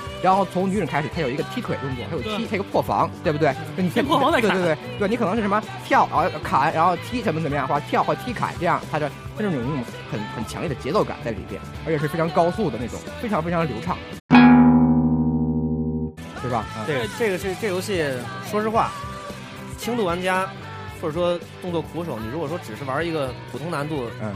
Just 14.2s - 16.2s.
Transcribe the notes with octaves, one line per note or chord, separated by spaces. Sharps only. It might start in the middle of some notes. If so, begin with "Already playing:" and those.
D#2 B3 G#5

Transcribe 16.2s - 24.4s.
对吧？啊，对，这个是这游戏，说实话，轻度玩家或者说动作苦手，你如果说只是玩一个普通难度，嗯。